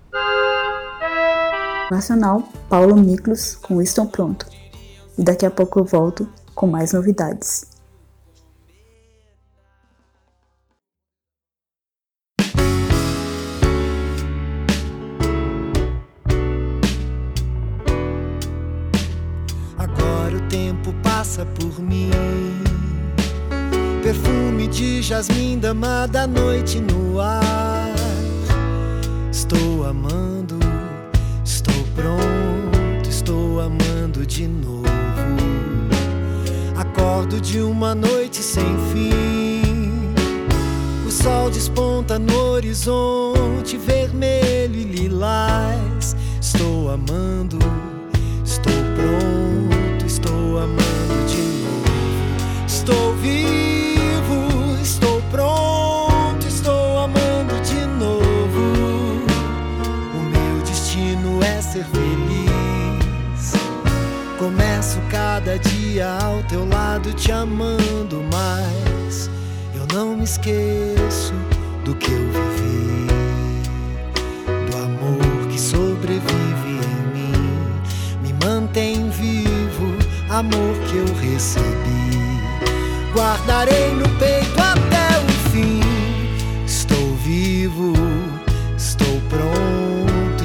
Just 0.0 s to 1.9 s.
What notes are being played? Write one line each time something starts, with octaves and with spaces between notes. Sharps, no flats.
G#4 C5 F6
E4 E5
G4 B5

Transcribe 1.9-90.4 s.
nacional, Paulo Miklos com Estou Pronto. E daqui a pouco eu volto com mais novidades. Passa por mim. Perfume de jasmim, dama da noite no ar. Estou amando, estou pronto, estou amando de novo. Acordo de uma noite sem fim. O sol desponta no horizonte vermelho e lilás. Estou amando, estou pronto, estou amando Estou vivo, estou pronto, estou amando de novo. O meu destino é ser feliz. Começo cada dia ao teu lado te amando mais. Eu não me esqueço do que eu vivi, do amor que sobrevive em mim, me mantém vivo, amor que eu recebi. Guardarei no peito até o fim. Estou vivo, estou pronto,